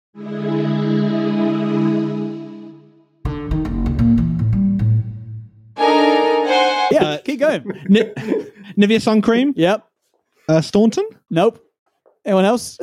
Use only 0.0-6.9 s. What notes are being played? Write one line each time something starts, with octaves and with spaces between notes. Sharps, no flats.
D3 G#3 E4 G#4
D3
D#3
F#1
C#2
A#2
E3
A2
G3
A2
D4 D#4 A4 A#4 G#5 A#5
C5 F#5 G#5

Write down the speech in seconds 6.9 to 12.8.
Yeah, Uh, keep going. Ni- Nivea sun cream. Yep. Uh, Staunton. Nope. Anyone else?